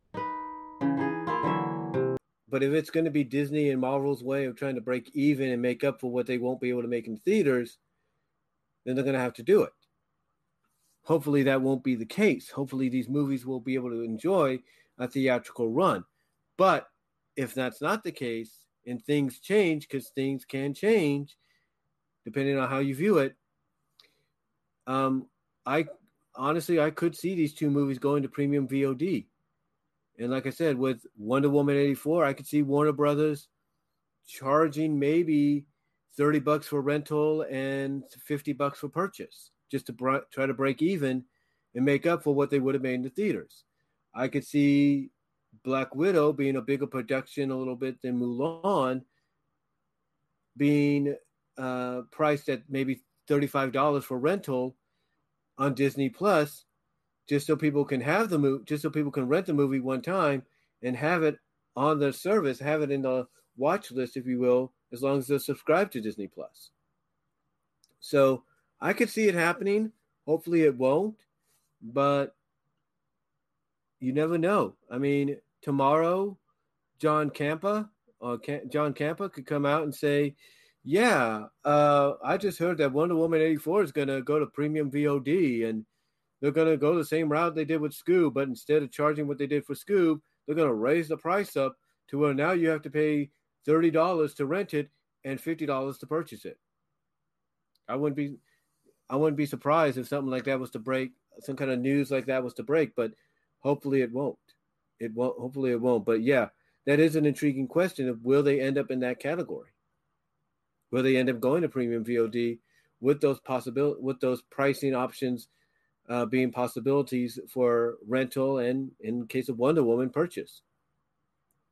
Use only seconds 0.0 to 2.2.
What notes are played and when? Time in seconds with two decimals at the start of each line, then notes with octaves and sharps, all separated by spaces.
0.14 D#4 B4
0.81 C#3 E3
0.97 E3 D#4 G#4
1.27 A#3 E4 F4
1.43 D3 E3 F#3 E5
1.94 C3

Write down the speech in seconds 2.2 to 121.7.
but if it's going to be disney and marvel's way of trying to break even and make up for what they won't be able to make in theaters then they're going to have to do it. Hopefully that won't be the case. Hopefully these movies will be able to enjoy a theatrical run. But if that's not the case and things change, because things can change depending on how you view it, um, I honestly I could see these two movies going to premium VOD. And like I said, with Wonder Woman 84, I could see Warner Brothers charging maybe 30 bucks for rental and 50 bucks for purchase just to br- try to break even and make up for what they would have made in the theaters. I could see Black Widow being a bigger production a little bit than Mulan, being uh, priced at maybe $35 for rental on Disney Plus, just so people can have the movie, just so people can rent the movie one time and have it on their service, have it in the watch list, if you will, as long as they're subscribed to Disney Plus. So I could see it happening. Hopefully it won't, but you never know. I mean, tomorrow, John Campea, uh, John Campea could come out and say, "Yeah, uh, I just heard that Wonder Woman '84 is going to go to premium VOD, and they're going to go the same route they did with Scoob, but instead of charging what they did for Scoob, they're going to raise the price up to where now you have to pay thirty dollars to rent it and fifty dollars to purchase it." I wouldn't be, I wouldn't be surprised if something like that was to break, some kind of news like that was to break, but Hopefully it won't. It won't. Hopefully it won't. But yeah, that is an intriguing question of will they end up in that category? Will they end up going to premium VOD with those possible with those pricing options uh, being possibilities for rental and in case of Wonder Woman purchase?